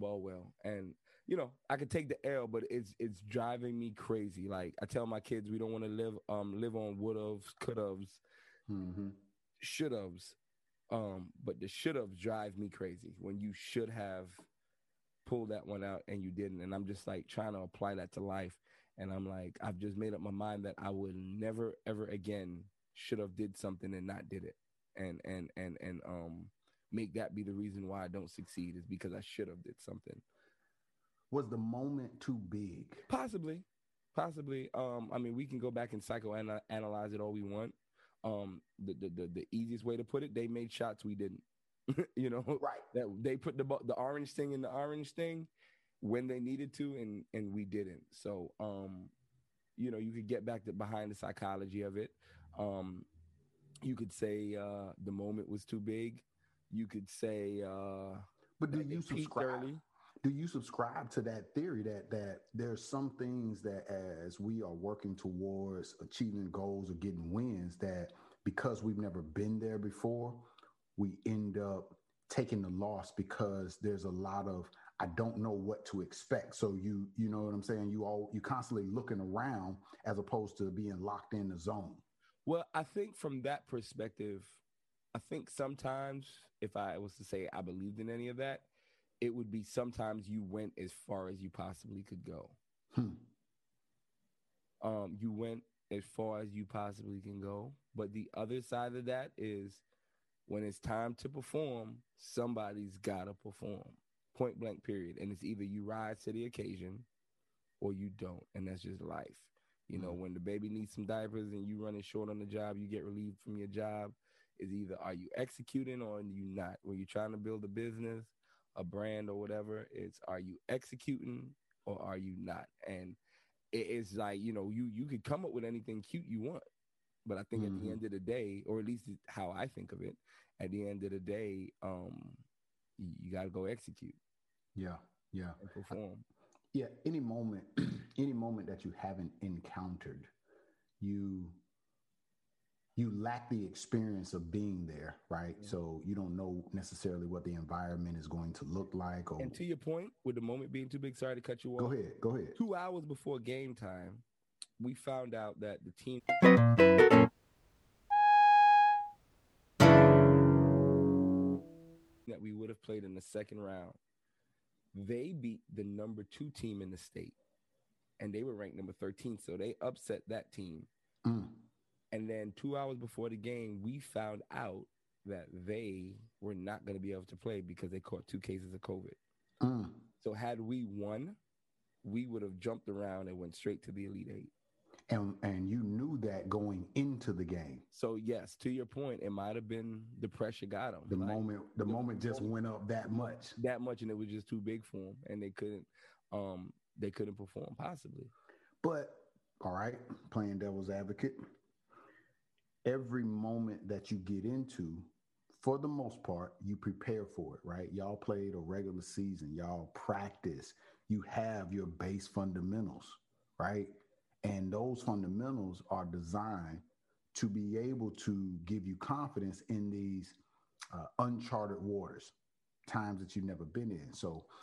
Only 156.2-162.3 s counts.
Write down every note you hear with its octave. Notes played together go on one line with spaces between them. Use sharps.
F5
F#3 C4 B4 D#5
A#2
F#2 E4 B4
F#4 A4 A#4
F#2 A#2 A#3 C#4 A4
G#5
F#2 C#3 E3 D4 E4 B5